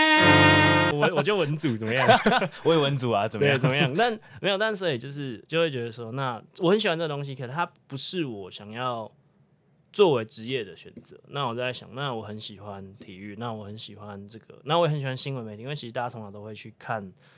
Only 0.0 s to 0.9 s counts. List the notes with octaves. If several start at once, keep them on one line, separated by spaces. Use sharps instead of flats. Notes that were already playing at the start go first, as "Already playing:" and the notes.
Already playing: D#4
G2 D3 F3
F3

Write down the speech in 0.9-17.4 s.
我我就文组怎么样？我也文组啊，怎么样？怎么样？但没有，但所以就是就会觉得说，那我很喜欢这个东西，可是它不是我想要。作为职业的选择，那我在想，那我很喜欢体育，那我很喜欢这个，那我也很喜欢新闻媒体，因为其实大家通常都会去看